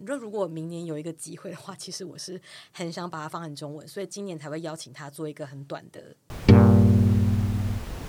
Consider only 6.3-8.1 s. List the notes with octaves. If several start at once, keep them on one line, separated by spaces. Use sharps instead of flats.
G2 A#2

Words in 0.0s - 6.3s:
那如果明年有一个机会的话，其实我是很想把它翻成中文，所以今年才会邀请他做一个很短的